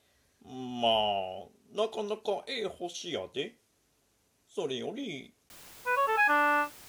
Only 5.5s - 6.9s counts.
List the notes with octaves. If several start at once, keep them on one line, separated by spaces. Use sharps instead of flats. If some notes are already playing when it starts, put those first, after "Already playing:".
B4
C#5
A4
G#5
D4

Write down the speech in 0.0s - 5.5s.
まあなかなかええ星やで。それより